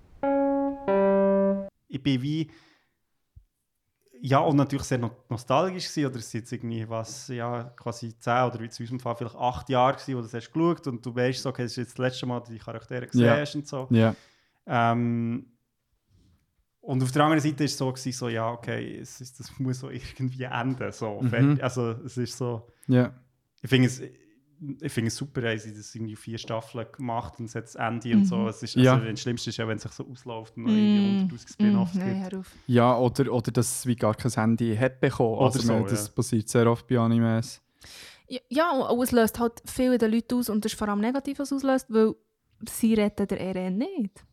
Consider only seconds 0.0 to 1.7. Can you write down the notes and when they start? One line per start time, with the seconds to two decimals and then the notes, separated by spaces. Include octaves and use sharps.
0.23 C#4
0.88 G3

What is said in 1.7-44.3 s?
ich bin wie, ja, und natürlich sehr no nostalgisch gewesen, oder es sind jetzt irgendwie was, ja, quasi zehn oder wie zu unserem Fall vielleicht acht Jahre gewesen, wo du das hast geschaut und du weißt so, okay, das ist jetzt das letzte Mal, dass du die Charaktere gesehen Ja. hast und so. Ja. Ähm, und auf der anderen Seite war es so, gewesen, so ja, okay, es ist, das muss so irgendwie enden. So. Mhm. Also es ist so, Ja. ich finde es, ich finde es super, haben sie das irgendwie vier Staffeln gemacht und es hat das Ende und so. Es ist, also, Ja. Das Schlimmste ist ja, wenn es sich so ausläuft und noch irgendwie 100'000 Spin-Offs Mm, nein, gibt. Ja, oder, oder dass es wie gar kein Handy hat bekommen. Oder also, so, man, das ja. passiert sehr oft bei Animes. Ja, Ja, und es löst halt viele der Leute aus und das ist vor allem negativ, was es auslöst, weil sie retten der RN nicht.